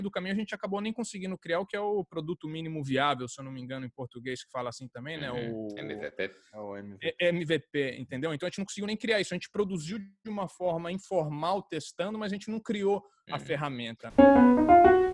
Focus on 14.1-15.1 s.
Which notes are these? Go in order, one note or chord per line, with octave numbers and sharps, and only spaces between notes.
C#4
B3
D#4
F4
F#4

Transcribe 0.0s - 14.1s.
do caminho a gente acabou nem conseguindo criar o que é o produto mínimo viável, se eu não me engano em português que fala assim também, né? Uhum. O MVP. É o MVP. MVP, entendeu? Então a gente não conseguiu nem criar isso, a gente produziu de uma forma informal testando, mas a gente não criou a uhum. ferramenta,